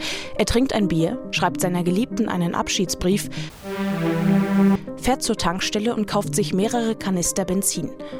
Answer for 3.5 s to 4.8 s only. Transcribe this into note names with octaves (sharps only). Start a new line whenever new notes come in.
G3
E3
G3